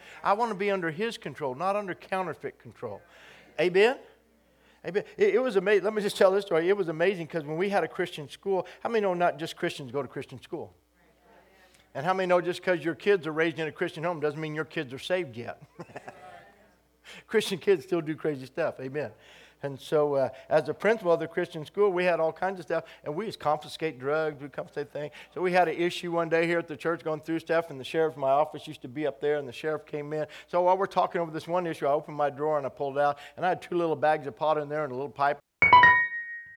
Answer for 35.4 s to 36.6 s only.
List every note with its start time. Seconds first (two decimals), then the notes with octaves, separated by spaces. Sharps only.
35.62 C#7
35.73 B5
35.83 A#6